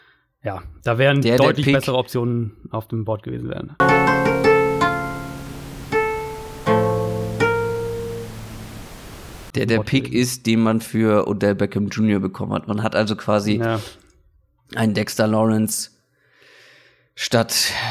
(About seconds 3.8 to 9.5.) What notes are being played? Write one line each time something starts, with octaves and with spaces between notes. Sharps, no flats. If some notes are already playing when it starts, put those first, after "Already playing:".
Already playing: C#3 F3 A3 F#4
A4
C5
A#4
A4
F4
A4
A2 F3 A3
A#4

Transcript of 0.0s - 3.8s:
Ja, da wären der, deutlich der Pick, bessere Optionen auf dem Board gewesen werden.